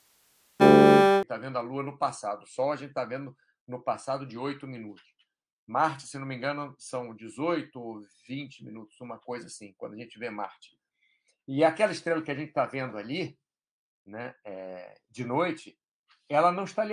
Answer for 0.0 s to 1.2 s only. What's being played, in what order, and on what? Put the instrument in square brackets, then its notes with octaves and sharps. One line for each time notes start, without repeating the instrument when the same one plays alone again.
[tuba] D2 [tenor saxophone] G3